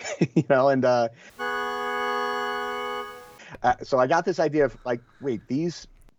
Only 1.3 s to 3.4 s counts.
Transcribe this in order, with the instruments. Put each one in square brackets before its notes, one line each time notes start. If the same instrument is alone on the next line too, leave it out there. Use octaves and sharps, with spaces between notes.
[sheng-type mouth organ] B3 G#4 C#6 F#6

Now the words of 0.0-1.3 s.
you know and uh,